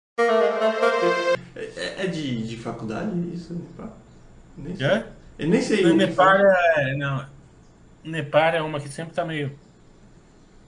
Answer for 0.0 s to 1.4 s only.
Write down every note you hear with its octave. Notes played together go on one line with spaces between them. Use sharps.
A#3
A3
G#3 C5
A3
A#3
F3